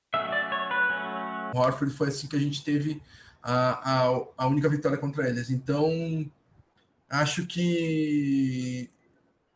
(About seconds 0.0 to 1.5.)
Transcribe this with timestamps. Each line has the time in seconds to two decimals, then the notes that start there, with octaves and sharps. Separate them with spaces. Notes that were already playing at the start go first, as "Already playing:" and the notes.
0.14 F#3 A3 C#4 E5
0.32 D5
0.52 C#5
0.71 B4
0.90 F#3 A3 C#4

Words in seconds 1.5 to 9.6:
o Horford. Foi assim que a gente teve a, a, a única vitória contra eles. Então, acho que